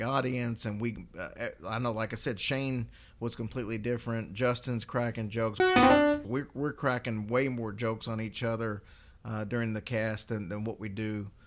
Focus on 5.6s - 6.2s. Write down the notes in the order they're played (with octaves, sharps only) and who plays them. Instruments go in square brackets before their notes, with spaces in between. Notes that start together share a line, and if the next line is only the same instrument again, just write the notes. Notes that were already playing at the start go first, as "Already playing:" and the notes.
Already playing: [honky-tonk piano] F#4
B3
C4
D4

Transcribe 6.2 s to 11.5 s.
We're we're cracking way more jokes on each other uh, during the cast than, than what we do